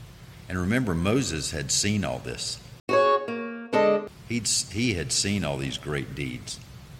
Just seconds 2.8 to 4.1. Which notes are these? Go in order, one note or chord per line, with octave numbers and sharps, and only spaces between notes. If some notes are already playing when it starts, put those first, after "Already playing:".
F#4 G#4 C#5
A#3
D3 G#3 A4 D5 D#5